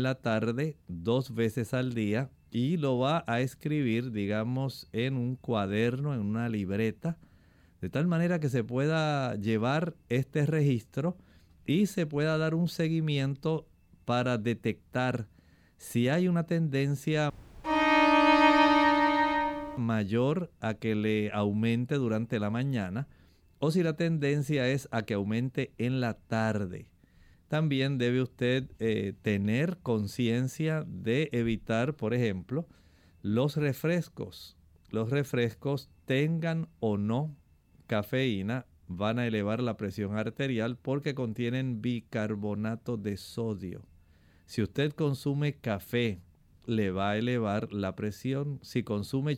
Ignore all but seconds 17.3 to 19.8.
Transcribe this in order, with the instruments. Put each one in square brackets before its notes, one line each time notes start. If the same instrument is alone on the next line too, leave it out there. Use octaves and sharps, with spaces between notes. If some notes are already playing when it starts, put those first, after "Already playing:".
[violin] D4 D#4